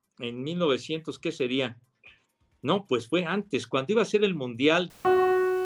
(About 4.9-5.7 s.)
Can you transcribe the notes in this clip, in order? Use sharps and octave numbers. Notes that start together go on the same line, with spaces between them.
F#4